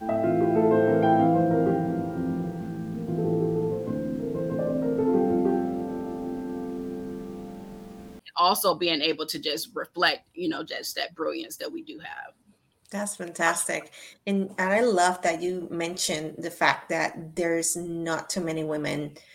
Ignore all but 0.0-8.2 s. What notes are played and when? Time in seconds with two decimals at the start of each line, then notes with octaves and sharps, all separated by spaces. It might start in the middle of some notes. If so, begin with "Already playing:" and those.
Already playing: A3 E4 G5
0.08 A2 E5
0.23 E3 F4
0.40 E4 G4
0.55 A3 A4
0.71 A2 C5
0.87 E3 A#4
1.02 E4 G5
1.19 E3 F5
1.34 F1 C5
1.50 F2 A#4
1.66 F1 G4
1.82 E3
1.98 F1
2.14 F2
2.30 F1
2.45 E3
2.61 A1
2.77 A2
2.92 A#3
3.08 E3 F4
3.18 A4
3.24 A1 G4
3.32 A4
3.40 A2 G4
3.55 A#3 A4
3.71 E3 C5
3.87 D2 C5
4.04 C3
4.19 A3 A#4
4.34 E3 C5
4.50 D2 C5
4.59 D5
4.66 C3 C5
4.82 A3 A#4
4.98 C3 A4
5.07 F4
5.14 G1 G4
5.29 F2 F4
5.45 G4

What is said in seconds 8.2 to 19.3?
also being able to just reflect you know just that brilliance that we do have that's fantastic. And, and I love that you mentioned the fact that there's not too many women